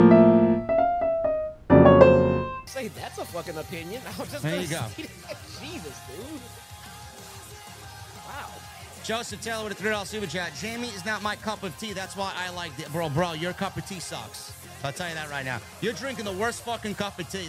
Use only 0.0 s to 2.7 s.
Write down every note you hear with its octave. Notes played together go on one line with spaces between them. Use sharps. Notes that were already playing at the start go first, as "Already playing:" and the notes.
Already playing: A2 F3 A#3
E5
E5
F5
E5
D#5
F2 C#3 F#3 A#3 D5
C#5
C5